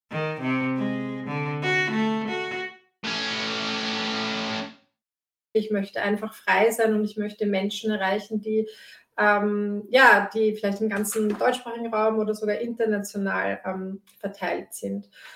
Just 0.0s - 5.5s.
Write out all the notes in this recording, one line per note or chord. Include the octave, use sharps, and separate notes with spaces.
D#3
C3
G#3
D3
F#4
A3
F#4
A2 C#4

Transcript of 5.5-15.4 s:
ich möchte einfach frei sein und ich möchte Menschen erreichen, die ähm, ja, die vielleicht im ganzen deutschsprachigen Raum oder sogar international ähm, verteilt sind.